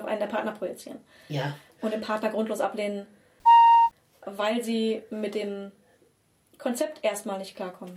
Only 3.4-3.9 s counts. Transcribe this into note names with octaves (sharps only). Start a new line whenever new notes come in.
A#5